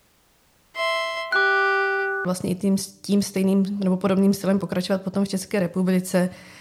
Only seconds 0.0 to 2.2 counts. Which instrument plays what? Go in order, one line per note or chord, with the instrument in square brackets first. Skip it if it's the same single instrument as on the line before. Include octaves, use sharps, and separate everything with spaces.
[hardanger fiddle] E5 C6
[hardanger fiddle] G4 [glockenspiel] D6 F#6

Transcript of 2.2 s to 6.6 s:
vlastně i tím, tím stejným nebo podobným stylem pokračovat potom v České republice.